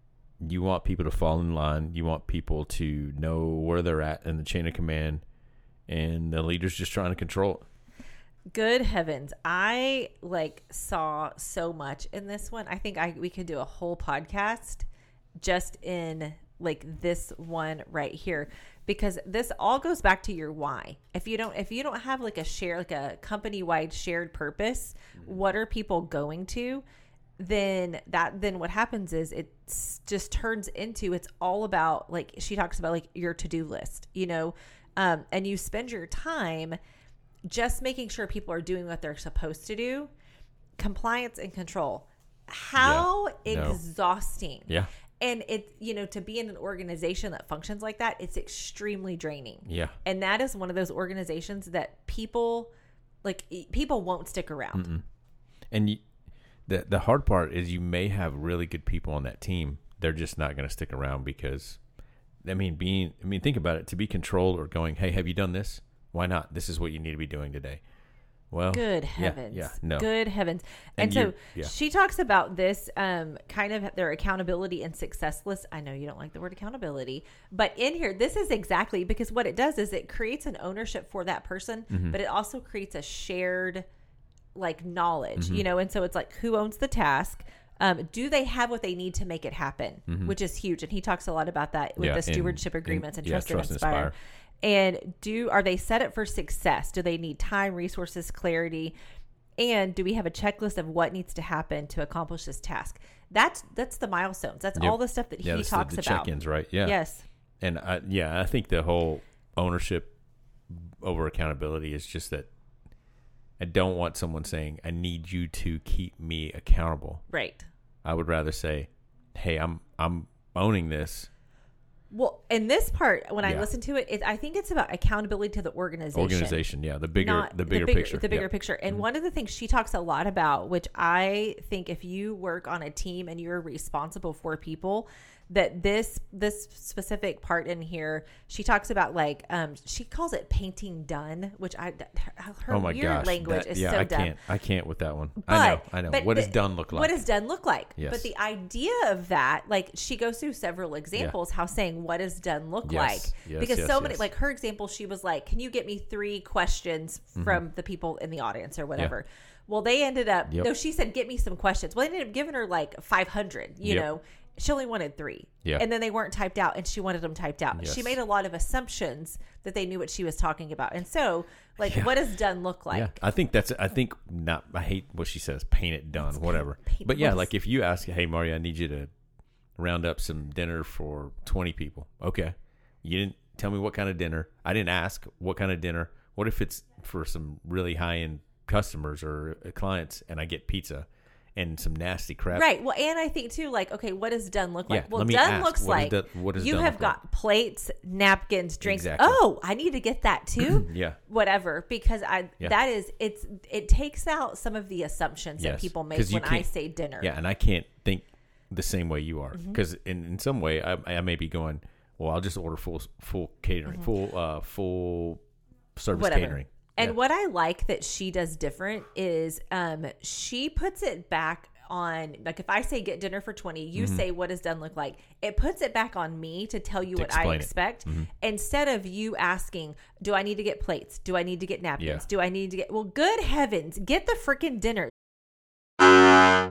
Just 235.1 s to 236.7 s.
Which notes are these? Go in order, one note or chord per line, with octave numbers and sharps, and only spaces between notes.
F#2